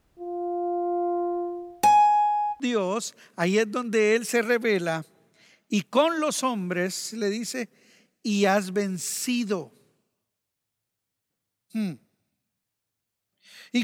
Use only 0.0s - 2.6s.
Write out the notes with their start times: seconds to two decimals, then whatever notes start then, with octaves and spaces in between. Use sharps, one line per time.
0.20 F4
1.83 G#5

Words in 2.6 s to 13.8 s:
Dios, ahí es donde Él se revela, y con los hombres, le dice, y has vencido. Hmm. Y